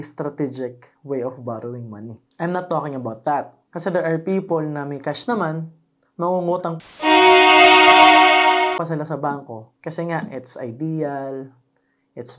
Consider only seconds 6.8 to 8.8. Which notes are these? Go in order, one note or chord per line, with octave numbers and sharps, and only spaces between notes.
D#4 F#4 F5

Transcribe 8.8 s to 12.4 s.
pa sila sa bangko. Kasi nga, it's ideal, it's